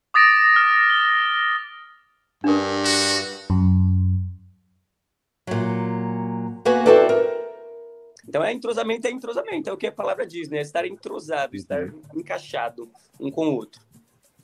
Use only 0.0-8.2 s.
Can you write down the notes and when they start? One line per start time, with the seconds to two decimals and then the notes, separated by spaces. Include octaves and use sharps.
0.14 D6 D#6 A6 A#6 D7
0.56 F6
0.90 G7
2.44 G2 D4 A#4
2.85 F#4
3.50 F#2
5.47 A#2 F#3
6.65 A#3 B3 F#4 B4 G#5
6.86 C4 E4 F#4 A4 B4 D5
7.09 A#4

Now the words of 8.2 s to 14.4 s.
Então é entrosamento, é entrosamento, é o que a palavra diz, né? Estar entrosado, estar encaixado um com o outro